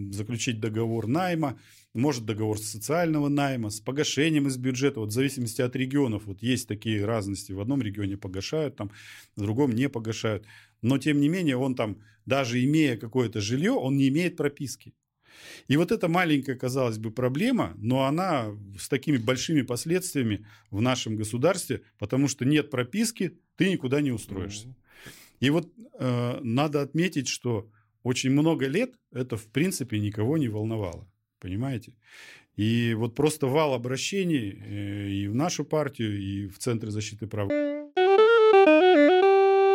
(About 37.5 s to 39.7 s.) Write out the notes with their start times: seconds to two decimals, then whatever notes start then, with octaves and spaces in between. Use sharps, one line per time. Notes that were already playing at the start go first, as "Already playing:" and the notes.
Already playing: D4
37.97 F#4
38.07 G4
38.18 A4
38.28 A#4
38.38 A4
38.53 G4
38.66 D#4
38.81 F#4
38.95 D4
39.09 F#4
39.22 G4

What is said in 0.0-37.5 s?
заключить договор найма, может договор социального найма, с погашением из бюджета, вот в зависимости от регионов, вот есть такие разности, в одном регионе погашают, там, в другом не погашают, но тем не менее он там, даже имея какое-то жилье, он не имеет прописки. И вот эта маленькая, казалось бы, проблема, но она с такими большими последствиями в нашем государстве, потому что нет прописки, ты никуда не устроишься. И вот э, надо отметить, что очень много лет это, в принципе, никого не волновало. Понимаете? И вот просто вал обращений э, и в нашу партию, и в Центре защиты прав